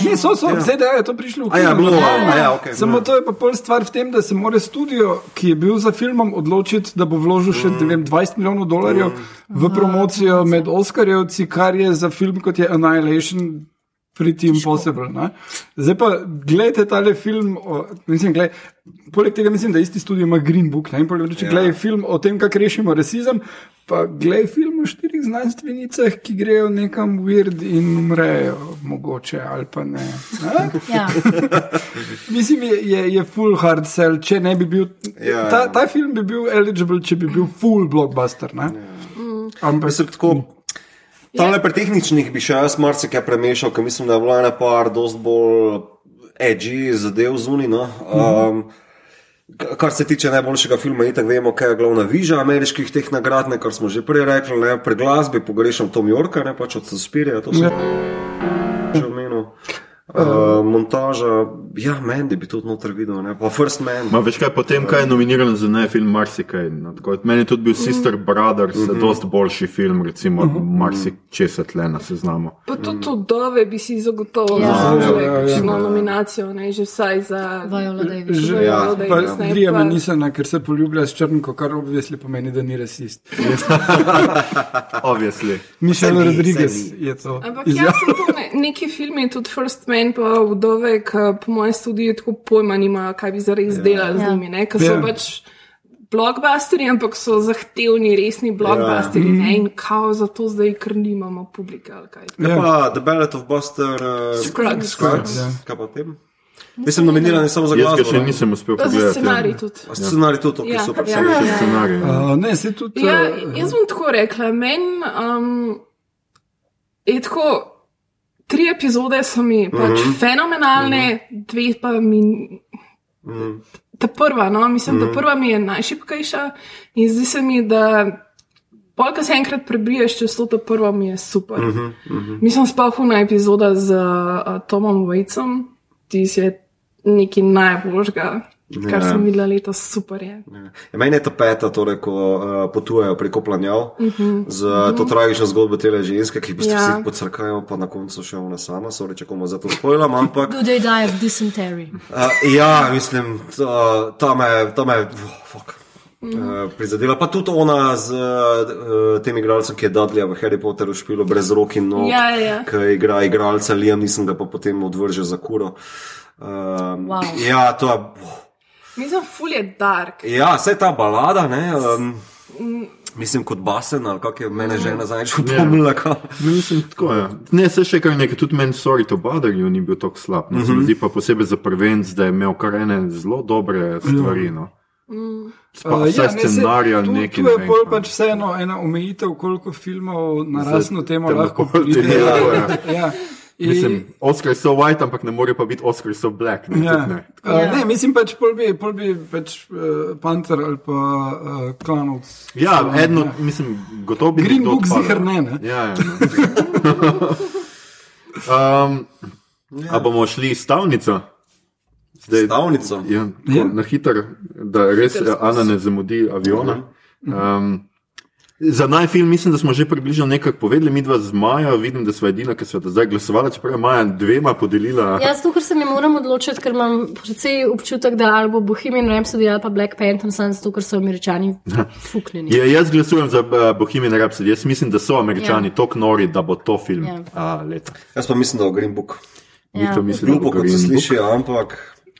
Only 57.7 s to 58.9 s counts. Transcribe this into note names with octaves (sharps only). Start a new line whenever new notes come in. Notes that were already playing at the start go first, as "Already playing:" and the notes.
Already playing: F2 C#3 F#3 A#3 A4 C5
F#4
A1 A2 F#3 A3 F4
F4